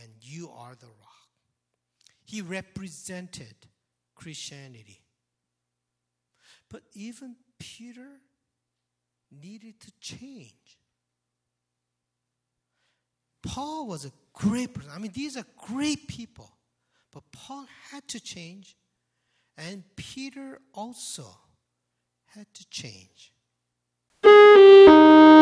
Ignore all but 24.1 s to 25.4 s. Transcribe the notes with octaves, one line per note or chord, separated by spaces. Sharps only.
G#4
G4
D#4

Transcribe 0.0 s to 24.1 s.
and you are the rock. He represented Christianity. But even Peter needed to change. Paul was a great person. I mean, these are great people. But Paul had to change, and Peter also had to change.